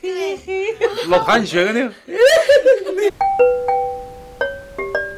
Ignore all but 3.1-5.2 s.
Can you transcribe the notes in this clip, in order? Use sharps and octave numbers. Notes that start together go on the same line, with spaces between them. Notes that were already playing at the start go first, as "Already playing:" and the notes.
G5
B4
G5
C#5
G4
D5